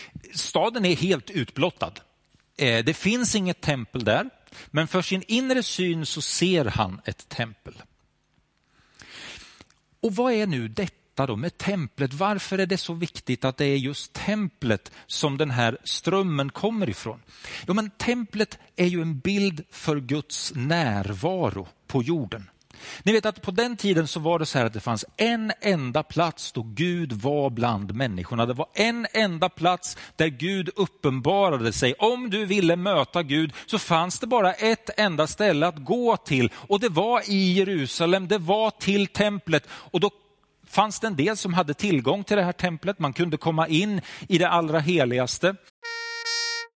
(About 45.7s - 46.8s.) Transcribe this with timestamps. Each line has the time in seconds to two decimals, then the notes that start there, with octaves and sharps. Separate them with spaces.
45.84 A#4
46.25 A#4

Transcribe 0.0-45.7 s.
Staden är helt utblottad. Eh, det finns inget tempel där, men för sin inre syn så ser han ett tempel. Och vad är nu detta? Detta då med templet. Varför är det så viktigt att det är just templet som den här strömmen kommer ifrån? Jo, men templet är ju en bild för Guds närvaro på jorden. Ni vet att på den tiden så var det så här att det fanns en enda plats då Gud var bland människorna. Det var en enda plats där Gud uppenbarade sig. Om du ville möta Gud så fanns det bara ett enda ställe att gå till och det var i Jerusalem, det var till templet och då fanns det en del som hade tillgång till det här templet. Man kunde komma in i det allra heligaste.